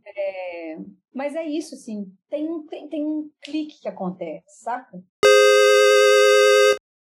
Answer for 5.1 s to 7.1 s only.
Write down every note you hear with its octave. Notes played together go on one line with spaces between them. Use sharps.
G#4 C5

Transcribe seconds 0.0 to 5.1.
É, mas é isso, assim. Tem, tem, tem um clique que acontece, saca?